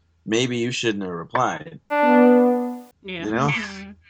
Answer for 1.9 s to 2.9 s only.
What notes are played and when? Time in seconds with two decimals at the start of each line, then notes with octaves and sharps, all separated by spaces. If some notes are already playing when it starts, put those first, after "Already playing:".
Already playing: D4
2.04 B3